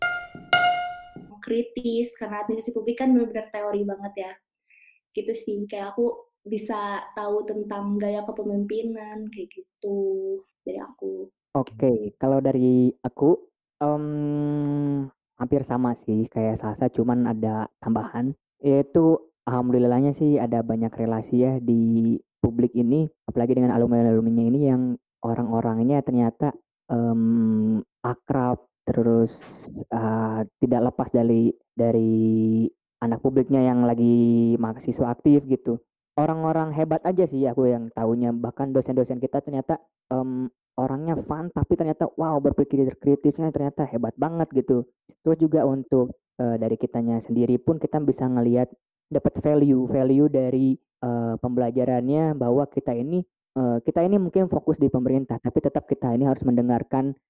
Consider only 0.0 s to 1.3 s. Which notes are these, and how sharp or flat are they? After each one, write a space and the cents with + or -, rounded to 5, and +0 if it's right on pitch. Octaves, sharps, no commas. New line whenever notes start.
F5 +15
F5 +30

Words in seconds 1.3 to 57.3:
kritis karena administrasi publik kan benar-benar teori banget ya. Gitu sih kayak aku bisa tahu tentang gaya kepemimpinan kayak gitu dari aku. Oke, kalau dari aku em, hampir sama sih kayak Salsa, cuman ada tambahan yaitu alhamdulillahnya sih ada banyak relasi ya di publik ini, apalagi dengan alumni-alumninya ini yang orang-orangnya ternyata em, akrab, terus uh, tidak lepas dari dari anak publiknya yang lagi mahasiswa aktif gitu. Orang-orang hebat aja sih aku yang tahunya, bahkan dosen-dosen kita ternyata em, orangnya fun tapi ternyata wow berpikir kritisnya ternyata hebat banget gitu. Terus juga untuk uh, dari kitanya sendiri pun kita bisa ngelihat dapat value value dari uh, pembelajarannya bahwa kita ini uh, kita ini mungkin fokus di pemerintah tapi tetap kita ini harus mendengarkan